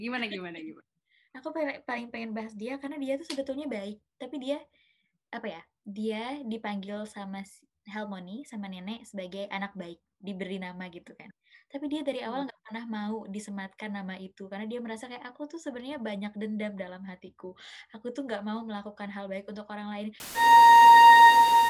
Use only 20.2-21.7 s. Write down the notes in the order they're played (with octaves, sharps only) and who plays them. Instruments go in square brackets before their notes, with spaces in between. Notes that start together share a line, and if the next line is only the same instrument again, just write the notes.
[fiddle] A#5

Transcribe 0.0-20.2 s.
Gimana, gimana, gimana? aku paling pengen bahas dia karena dia tuh sebetulnya baik, tapi dia apa ya? Dia dipanggil sama Helmoni sama nenek sebagai anak baik, diberi nama gitu kan. Tapi dia dari awal hmm. nggak pernah mau disematkan nama itu karena dia merasa kayak aku tuh sebenarnya banyak dendam dalam hatiku. Aku tuh nggak mau melakukan hal baik untuk orang lain.